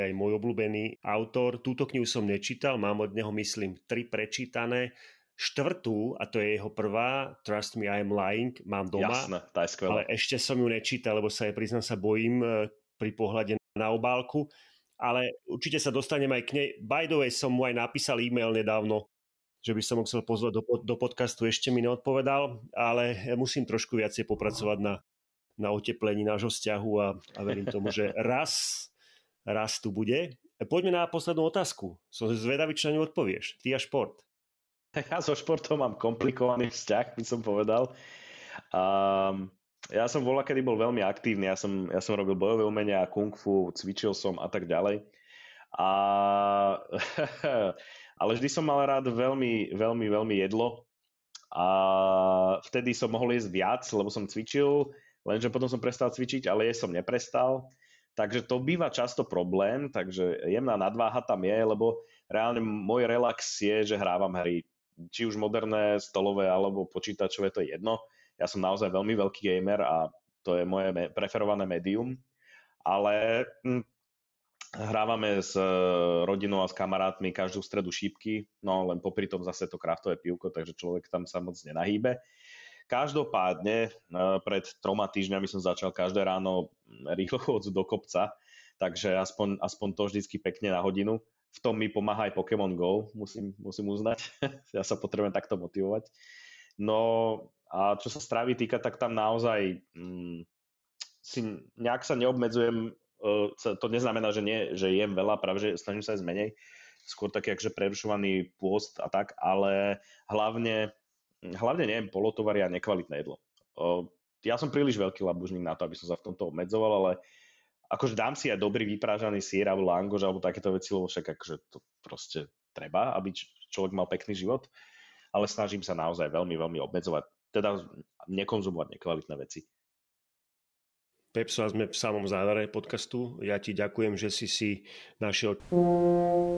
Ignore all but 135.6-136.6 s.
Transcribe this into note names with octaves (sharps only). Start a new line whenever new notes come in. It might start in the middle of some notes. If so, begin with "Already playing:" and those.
F3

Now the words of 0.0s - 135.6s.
aj môj obľúbený autor. Túto knihu som nečítal, mám od neho myslím tri prečítané. Štvrtú, a to je jeho prvá, Trust Me, I am Lying, mám doma. Jasné, tá je skvelá. Ale ešte som ju nečítal, lebo sa jej priznám sa bojím e, pri pohľade na obálku. Ale určite sa dostanem aj k nej. By the way, som mu aj napísal e-mail nedávno, že by som ho chcel pozvať do, do podcastu, ešte mi neodpovedal, ale musím trošku viacej popracovať na, na oteplení nášho vzťahu a, a verím tomu, že raz, raz tu bude. Poďme na poslednú otázku. Som zvedavý, čo na ňu odpovieš. Ty a šport. Ja so športom mám komplikovaný vzťah, by som povedal. Um, ja som bola, kedy bol veľmi aktívny. Ja som, ja som robil bojové umenia, kung fu, cvičil som a tak ďalej. A ale vždy som mal rád veľmi, veľmi, veľmi jedlo a vtedy som mohol jesť viac, lebo som cvičil, lenže potom som prestal cvičiť, ale jesť som neprestal. Takže to býva často problém, takže jemná nadváha tam je, lebo reálne môj relax je, že hrávam hry. Či už moderné, stolové alebo počítačové, to je jedno. Ja som naozaj veľmi veľký gamer a to je moje preferované médium. Ale hm, Hrávame s e, rodinou a s kamarátmi každú stredu šípky, no len popri tom zase to kraftové pivko, takže človek tam sa moc nenahýbe. Každopádne, e, pred troma týždňami som začal každé ráno rýchlo chôdzu do kopca, takže aspoň, aspoň to vždycky pekne na hodinu. V tom mi pomáha aj Pokémon Go, musím, musím uznať. ja sa potrebujem takto motivovať. No a čo sa stravy týka, tak tam naozaj mm, si nejak sa neobmedzujem to neznamená, že, nie, že jem veľa, práve že snažím sa aj menej, skôr taký akže prerušovaný pôst a tak, ale hlavne, hlavne nejem polotovary a nekvalitné jedlo. Ja som príliš veľký labužník na to, aby som sa v tomto obmedzoval, ale akože dám si aj dobrý vyprážaný sír alebo langož alebo takéto veci, lebo však akože to proste treba, aby človek mal pekný život, ale snažím sa naozaj veľmi, veľmi obmedzovať, teda nekonzumovať nekvalitné veci. Pepso sme v samom závere podcastu. Ja ti ďakujem, že si si našiel